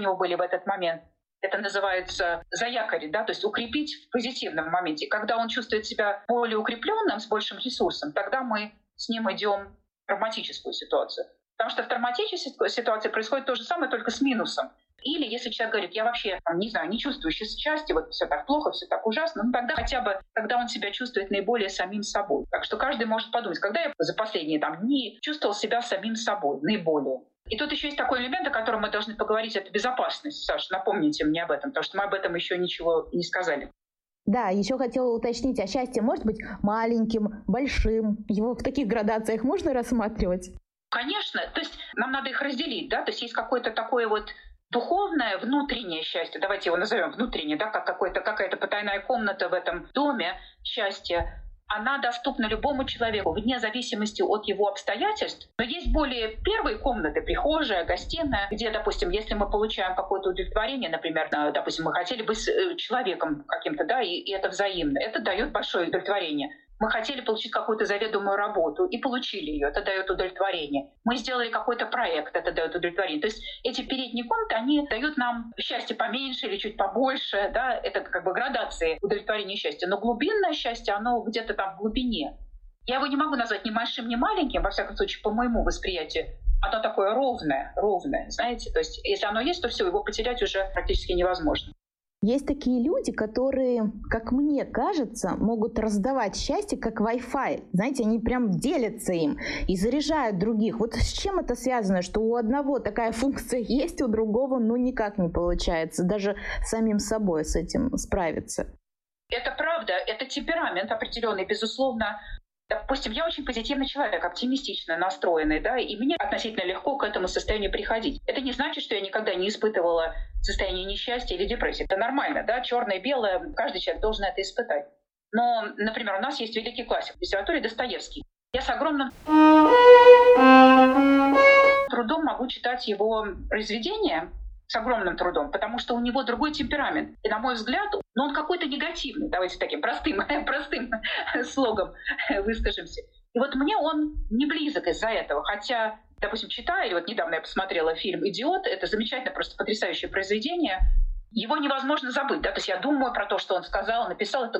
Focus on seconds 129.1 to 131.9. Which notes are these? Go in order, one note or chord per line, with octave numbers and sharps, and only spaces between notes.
D#4
B4
C4
C#4
C#5